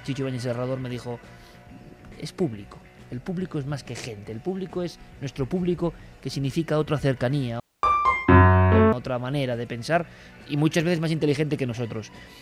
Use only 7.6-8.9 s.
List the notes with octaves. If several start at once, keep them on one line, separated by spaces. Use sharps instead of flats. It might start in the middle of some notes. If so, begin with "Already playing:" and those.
D6
C6
F#2
A3